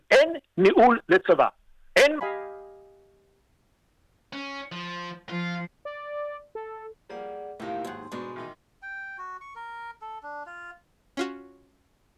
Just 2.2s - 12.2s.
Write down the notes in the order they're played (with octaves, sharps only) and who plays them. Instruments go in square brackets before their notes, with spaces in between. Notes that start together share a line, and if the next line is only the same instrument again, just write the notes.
[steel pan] G4 D#5 F5 G#5 B5
[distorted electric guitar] C#4
F3
[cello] F3 [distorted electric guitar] F4
[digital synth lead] D5
A4
[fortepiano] F3 G3 A#3 [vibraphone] G#4 D5 F#5
[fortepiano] C#2 A2 C3 [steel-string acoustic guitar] D#3 A#3 [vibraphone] E4 G4
[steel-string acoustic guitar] D#2 G#2 [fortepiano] F#3 G#4 F#5 [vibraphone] C6
[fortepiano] G#2 D4 [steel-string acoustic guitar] B2 G#3
[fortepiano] A1 D#3 D#4
[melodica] G5
F#4
C#6
A#4
A4
D4
F4
[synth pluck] C#4 F4 F#4